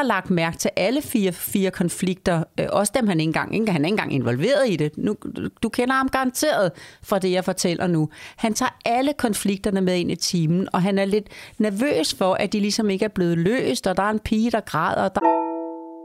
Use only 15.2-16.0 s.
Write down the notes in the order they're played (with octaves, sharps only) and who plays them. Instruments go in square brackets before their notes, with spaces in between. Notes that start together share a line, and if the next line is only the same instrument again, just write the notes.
[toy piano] E4 B4 E5 A5